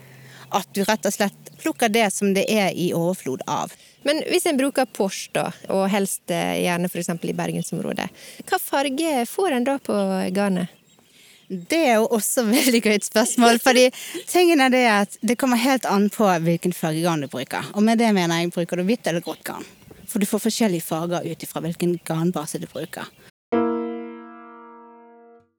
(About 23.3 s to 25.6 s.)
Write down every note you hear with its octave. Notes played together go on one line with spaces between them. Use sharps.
A#3 E4